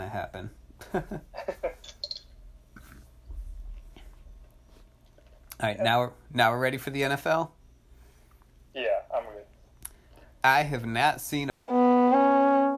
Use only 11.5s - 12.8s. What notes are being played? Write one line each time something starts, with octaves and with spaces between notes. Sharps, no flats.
B3
C#4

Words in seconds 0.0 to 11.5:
to happen. All right, now we're now we're ready for the NFL. Yeah, I'm good. I have not seen